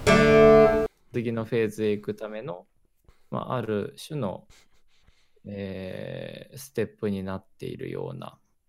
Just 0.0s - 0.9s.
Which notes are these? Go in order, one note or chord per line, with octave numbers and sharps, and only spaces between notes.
D3 A3